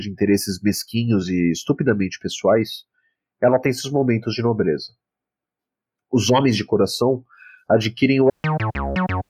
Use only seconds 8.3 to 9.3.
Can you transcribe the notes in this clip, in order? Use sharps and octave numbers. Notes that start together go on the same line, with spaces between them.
D#3
A2
C#2
F#3
F#2